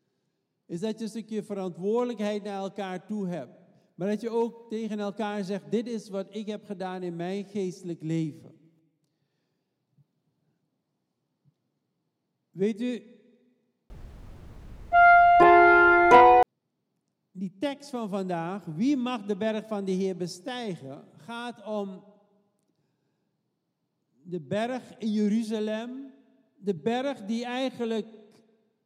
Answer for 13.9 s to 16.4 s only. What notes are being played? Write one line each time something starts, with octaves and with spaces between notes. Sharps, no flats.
F5
F4 G#4 A5
B4 F#5 A#5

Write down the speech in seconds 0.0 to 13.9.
Is dat je een stukje verantwoordelijkheid naar elkaar toe hebt. Maar dat je ook tegen elkaar zegt, dit is wat ik heb gedaan in mijn geestelijk leven. Weet u,